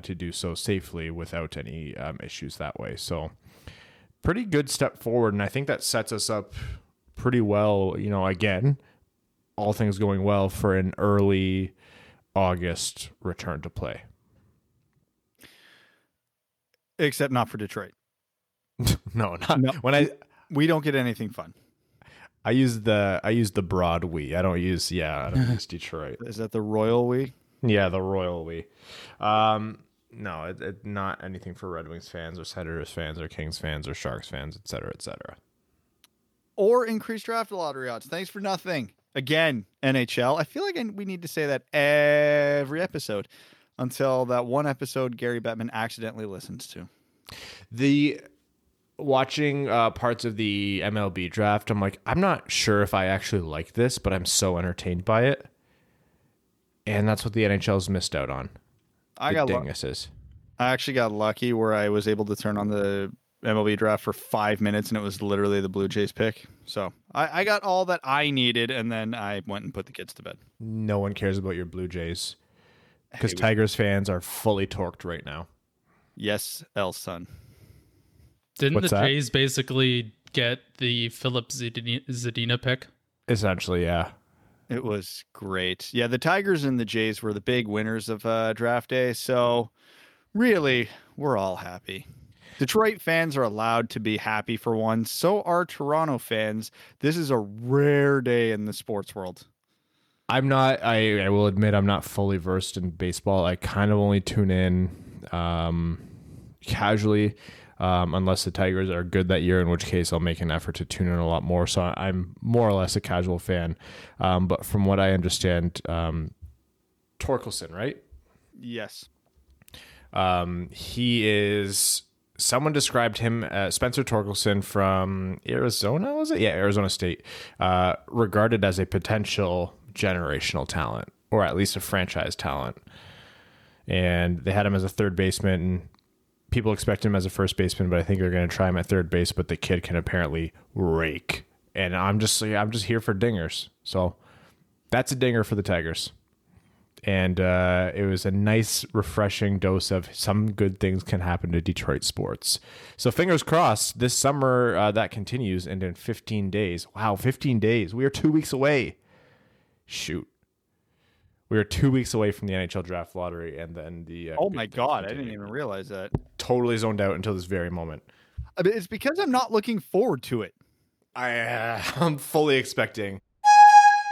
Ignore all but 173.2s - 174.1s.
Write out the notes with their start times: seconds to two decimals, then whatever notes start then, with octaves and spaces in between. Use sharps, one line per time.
173.45 G#5
173.68 G#5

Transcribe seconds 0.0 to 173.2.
to do so safely without any um, issues that way. So, pretty good step forward. And I think that sets us up pretty well, you know, again, all things going well for an early August return to play. Except not for Detroit. No, not No. when I We don't get anything fun. I use the I use the broad we. I don't use yeah, I don't use Detroit. Is that the royal we? Yeah, the royal we. Um no, it, it, not anything for Red Wings fans or Senators fans or Kings fans or Sharks fans, et cetera, et cetera. Or increased draft lottery odds. Thanks for nothing. Again, NHL. I feel like we need to say that every episode until that one episode Gary Bettman accidentally listens to. The watching uh, parts of the MLB draft, I'm like, I'm not sure if I actually like this, but I'm so entertained by it. And that's what the NHL's missed out on. I got lu- I actually got lucky where I was able to turn on the MLB draft for five minutes, and it was literally the Blue Jays pick. So I, I got all that I needed, and then I went and put the kids to bed. No one cares about your Blue Jays because Tigers fans are fully torqued right now. Yes, El son. Didn't What's the that? Jays basically get the Filip Zadina, Zadina pick? Essentially, yeah. It was great. Yeah, the Tigers and the Jays were the big winners of uh, draft day. So really, we're all happy. Detroit fans are allowed to be happy for once. So are Toronto fans. This is a rare day in the sports world. I'm not. I, I will admit I'm not fully versed in baseball. I kind of only tune in um, casually, um, unless the Tigers are good that year. In which case, I'll make an effort to tune in a lot more. So I'm more or less a casual fan. Um, but from what I understand, um, Torkelson, right? Yes. Um, he is. Someone described him, uh, Spencer Torkelson from Arizona, was it? Yeah, Arizona State, uh, regarded as a potential generational talent, or at least a franchise talent. And they had him as a third baseman. People expect him as a first baseman, but I think they're going to try him at third base. But the kid can apparently rake, and I'm just I'm just here for dingers. So that's a dinger for the Tigers and uh, it was a nice, refreshing dose of some good things can happen to Detroit sports. So fingers crossed, this summer uh, that continues, and in 15 days, wow, 15 days, we are two weeks away. Shoot, we are two weeks away from the NHL draft lottery, and then the uh, Oh my God, I didn't even realize that. Totally zoned out until this very moment. I mean, It's because I'm not looking forward to it. I uh, I'm fully expecting.